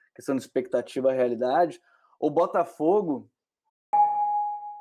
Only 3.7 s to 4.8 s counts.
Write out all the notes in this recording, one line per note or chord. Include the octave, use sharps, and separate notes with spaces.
G#5